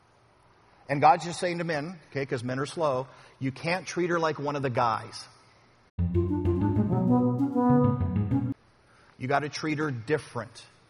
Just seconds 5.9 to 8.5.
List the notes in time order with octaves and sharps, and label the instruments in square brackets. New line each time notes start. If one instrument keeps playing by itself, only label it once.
[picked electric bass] F2
[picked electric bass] F#2 [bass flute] F4
[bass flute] D4
[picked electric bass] F#2 [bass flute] F4
[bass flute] C#4
[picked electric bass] G#2 [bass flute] D4
[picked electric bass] A2 [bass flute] G#3
[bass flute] F3
[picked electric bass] B2 [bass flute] F#3
[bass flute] B3
C#4
B3
[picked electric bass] C#3
A2
F#2
G#2
[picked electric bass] B2 [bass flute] C#4